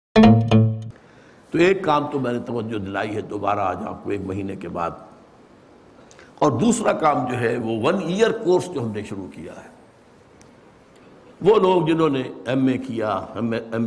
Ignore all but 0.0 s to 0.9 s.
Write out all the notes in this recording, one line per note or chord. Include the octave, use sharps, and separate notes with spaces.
A3
A2 A#3
A2